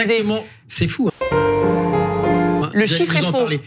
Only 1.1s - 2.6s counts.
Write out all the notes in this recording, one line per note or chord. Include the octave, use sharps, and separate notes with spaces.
C5
G1 A#4
G2 D3 F3 G#3
G1 G#4
G2 D3 F3 G#3 F4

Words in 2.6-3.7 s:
Hein. Le chiffre est faux. Parler.